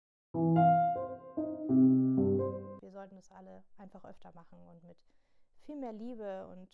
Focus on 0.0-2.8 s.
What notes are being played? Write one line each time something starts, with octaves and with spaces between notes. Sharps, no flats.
E3
F5
C5
D#4
C3
G2
C5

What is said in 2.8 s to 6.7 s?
wir sollten es alle einfach öfter machen und mit viel mehr Liebe und